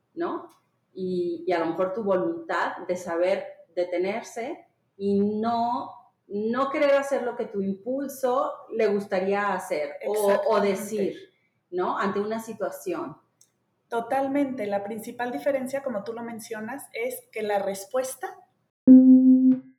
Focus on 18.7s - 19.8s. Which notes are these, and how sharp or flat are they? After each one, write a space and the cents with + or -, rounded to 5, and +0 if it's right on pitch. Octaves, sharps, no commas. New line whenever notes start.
C4 -25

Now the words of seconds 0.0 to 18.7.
¿no? Y, y a lo mejor tu voluntad de saber detenerse y no no querer hacer lo que tu impulso le gustaría hacer o, o, decir, ¿no? Ante una situación. Totalmente. La principal diferencia, como tú lo mencionas, es que la respuesta